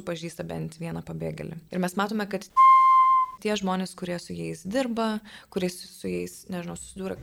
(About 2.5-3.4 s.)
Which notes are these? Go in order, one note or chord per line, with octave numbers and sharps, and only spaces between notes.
C6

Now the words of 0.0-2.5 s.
pažįsta bent vieną pabėgėlį. Ir mes matome, kad